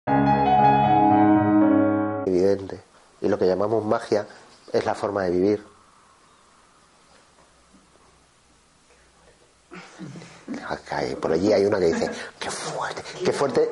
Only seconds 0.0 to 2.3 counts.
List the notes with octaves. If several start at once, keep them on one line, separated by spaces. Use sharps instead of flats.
C#2 G#5
G#5
C#2
G#5
F#5
C#2
G#5
G#2 F#5
G#2
G#2
C#4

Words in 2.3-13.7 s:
evidente. Y lo que llamamos magia es la forma de vivir. Por allí hay una que dice, qué fuerte, qué fuerte